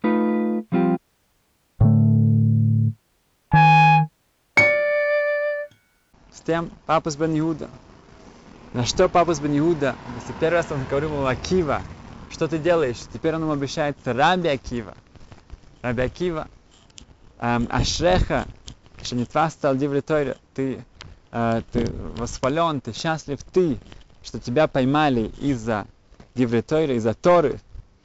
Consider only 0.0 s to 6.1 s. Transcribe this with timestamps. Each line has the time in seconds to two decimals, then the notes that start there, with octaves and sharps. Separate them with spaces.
0.04 A3 D#4 F4 B4
0.72 F3 G3 C4 F4 G4
1.81 A2 D3 A3
3.53 D#3 G#5
4.57 D5 C#7